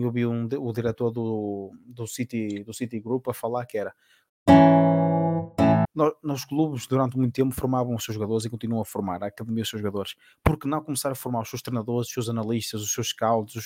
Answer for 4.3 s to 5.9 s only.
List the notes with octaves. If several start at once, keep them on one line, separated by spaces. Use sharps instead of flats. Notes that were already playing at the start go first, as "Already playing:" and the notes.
G#2 E3 C#4 E4
A2 E3 C#4 E4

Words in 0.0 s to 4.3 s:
Eu vi um, o diretor do, do, City, do City Group a falar que era